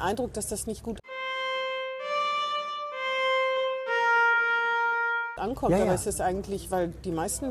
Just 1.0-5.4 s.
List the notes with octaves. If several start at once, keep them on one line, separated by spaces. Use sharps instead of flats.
C5
D5
C5
A#4
A#4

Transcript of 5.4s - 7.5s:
ankommt. Ja, Aber ja. es ist eigentlich, weil die meisten